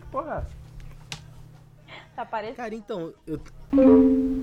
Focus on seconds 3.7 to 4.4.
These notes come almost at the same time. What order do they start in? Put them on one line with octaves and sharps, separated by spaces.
C#4 C5 C4 A4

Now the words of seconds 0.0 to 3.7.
Que porra é essa? Tá parecendo. Cara, então, eu,